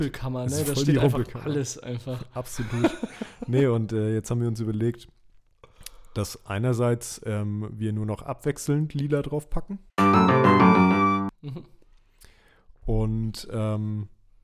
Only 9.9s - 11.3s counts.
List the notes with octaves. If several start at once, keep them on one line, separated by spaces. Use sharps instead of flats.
G2 D6
F#2 A2 E6
A2 C3 D6
G2 B2 C6
F#2 A2 D6
F#2
G2